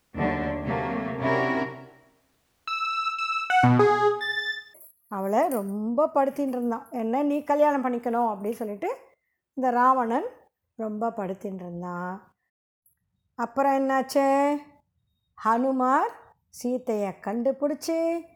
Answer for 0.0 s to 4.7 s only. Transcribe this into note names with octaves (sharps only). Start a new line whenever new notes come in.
D#2 D3 F#3 A3 D4
C3 F#3 A3 A#3
C3 C#4 D4 E4 F#4 A#4
E6
E6
F#5
B2
G#4
A6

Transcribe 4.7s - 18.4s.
அவளை ரொம்ப படுத்தின்னு இருந்தான். என்ன நீ கல்யாணம் பண்ணிக்கணும்? அப்படின்னு சொல்லிட்டு இந்த ராவணன் ரொம்ப படுத்தின்னு இருந்தான். அப்புறம் என்னாச்சு? ஹனுமார் சீத்தையை கண்டுபிடிச்சி